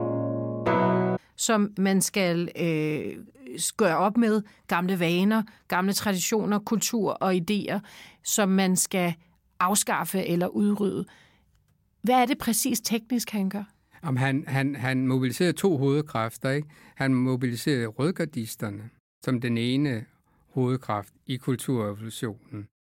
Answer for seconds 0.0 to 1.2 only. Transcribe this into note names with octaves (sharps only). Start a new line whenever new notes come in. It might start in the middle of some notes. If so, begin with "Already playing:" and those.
Already playing: A#2 G#3 C#4
B2 F#3 B3 E4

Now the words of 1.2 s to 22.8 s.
som man skal øh, gøre op med. Gamle vaner, gamle traditioner, kultur og idéer, som man skal afskaffe eller udrydde. Hvad er det præcis teknisk, han gør? Om han, han, han mobiliserer to hovedkræfter. Ikke? Han mobiliserer rødgardisterne som den ene hovedkraft i kulturrevolutionen.